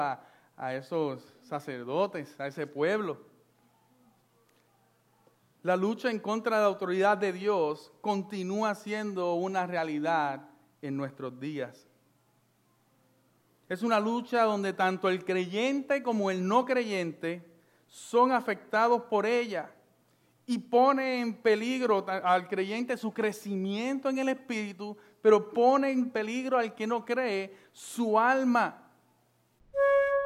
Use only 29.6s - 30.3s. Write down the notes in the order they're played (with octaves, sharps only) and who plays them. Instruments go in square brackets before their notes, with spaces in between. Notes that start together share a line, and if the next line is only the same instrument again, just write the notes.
[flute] C#5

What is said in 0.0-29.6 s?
a, a esos sacerdotes, a ese pueblo. La lucha en contra de la autoridad de Dios continúa siendo una realidad en nuestros días. Es una lucha donde tanto el creyente como el no creyente son afectados por ella y pone en peligro al creyente su crecimiento en el espíritu, pero pone en peligro al que no cree su alma.